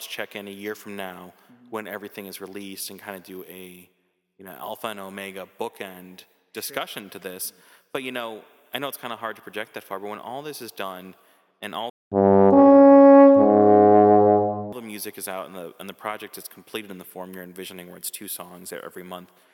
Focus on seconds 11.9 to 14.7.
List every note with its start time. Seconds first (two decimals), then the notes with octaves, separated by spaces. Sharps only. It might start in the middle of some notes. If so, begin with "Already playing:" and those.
12.13 G2
12.52 C#4
13.38 G#2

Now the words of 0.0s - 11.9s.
to check in a year from now when everything is released and kind of do a, you know, alpha and omega bookend discussion to this. But you know, I know it's kind of hard to project that far. But when all this is done and all